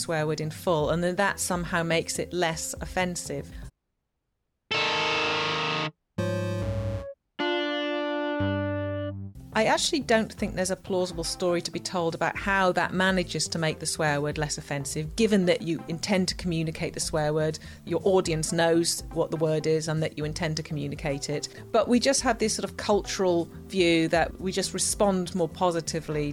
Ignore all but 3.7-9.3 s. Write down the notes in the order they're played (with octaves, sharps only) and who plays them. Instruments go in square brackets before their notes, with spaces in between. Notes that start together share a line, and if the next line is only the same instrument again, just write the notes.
[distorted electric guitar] D#3 A4
[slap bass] G#2 G3 [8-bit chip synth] F3 F4 C5 [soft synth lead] C#5
[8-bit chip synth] B1 F#2
[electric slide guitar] D4 [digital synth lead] F4
[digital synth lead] G2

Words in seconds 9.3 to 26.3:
I actually don't think there's a plausible story to be told about how that manages to make the swear word less offensive, given that you intend to communicate the swear word, your audience knows what the word is, and that you intend to communicate it. But we just have this sort of cultural view that we just respond more positively